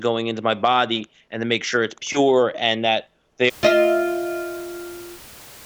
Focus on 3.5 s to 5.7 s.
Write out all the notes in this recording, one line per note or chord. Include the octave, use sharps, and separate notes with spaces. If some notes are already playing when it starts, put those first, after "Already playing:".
F4 D#5 E5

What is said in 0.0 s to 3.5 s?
going into my body and to make sure it's pure and that they